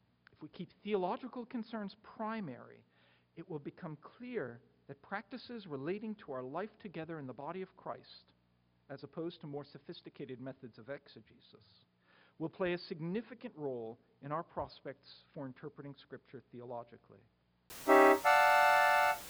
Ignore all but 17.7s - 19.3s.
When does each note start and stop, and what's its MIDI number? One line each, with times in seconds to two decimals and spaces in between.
17.88 18.12 61
17.88 18.12 63
17.88 18.12 67
17.88 18.12 76
18.25 19.10 74
18.25 19.10 77
18.25 19.10 78
18.25 19.10 81
18.25 19.10 88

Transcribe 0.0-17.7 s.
if we keep theological concerns primary, it will become clear that practices relating to our life together in the body of Christ as opposed to more sophisticated methods of exegesis, will play a significant role in our prospects for interpreting Scripture theologically.